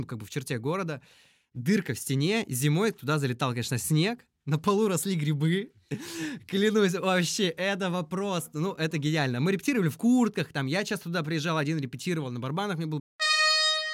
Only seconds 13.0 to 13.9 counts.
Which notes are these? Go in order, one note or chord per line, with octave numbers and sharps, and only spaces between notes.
D#5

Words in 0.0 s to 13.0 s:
как бы в черте города. Дырка в стене, зимой туда залетал, конечно, снег, на полу росли грибы. Клянусь, вообще, это вопрос, ну, это гениально. Мы репетировали в куртках, там, я часто туда приезжал, один репетировал, на барабанах мне было